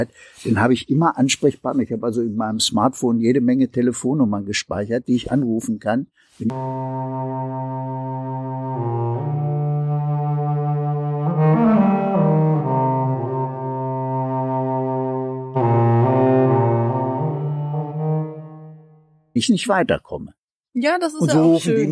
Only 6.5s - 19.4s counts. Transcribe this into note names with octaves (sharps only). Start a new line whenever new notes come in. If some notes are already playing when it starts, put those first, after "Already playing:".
Already playing: C3
A#2
D3
F3
D#3
A#3
A3
G3
D#3
D3
C3
C3
A#2
C3
C3
C3
A#2
C3
A#2
C3
D#3
D3
D#3
D3
D#3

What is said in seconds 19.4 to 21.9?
ich nicht weiterkomme. Ja, das ist Und ja so auch rufen die schön.